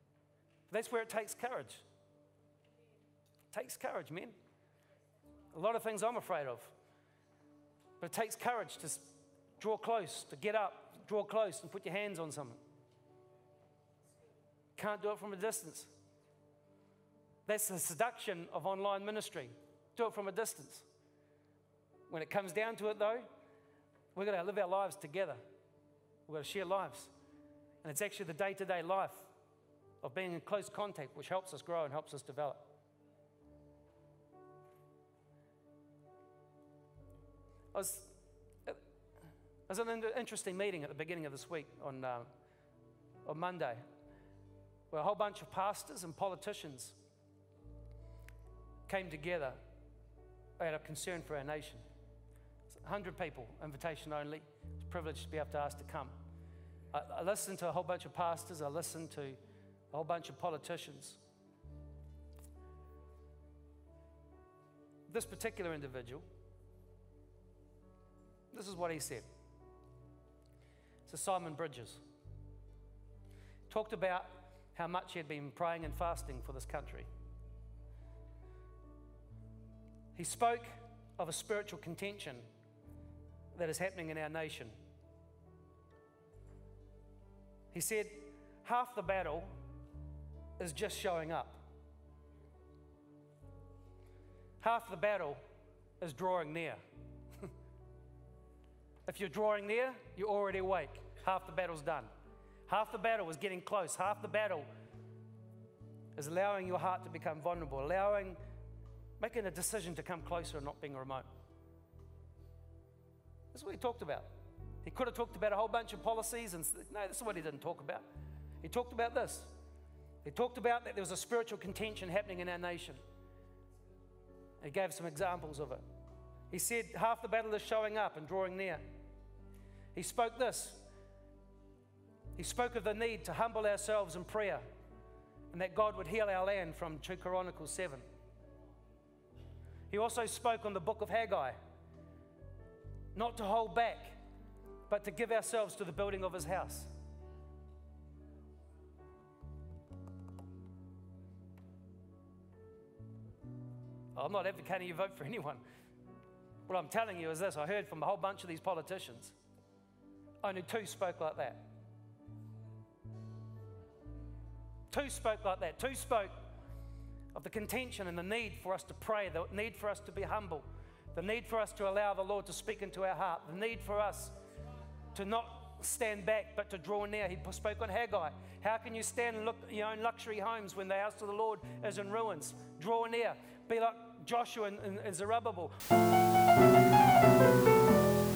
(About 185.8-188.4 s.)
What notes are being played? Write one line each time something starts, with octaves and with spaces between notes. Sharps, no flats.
A2 F3 A3 F5
F#5
F#5
F5
C2 B2 F#3 E5
F5
G#5
G5
F#5
F5
C2 B2 F#3 E5
C5
B4
A4
E2 B2 G#3 D5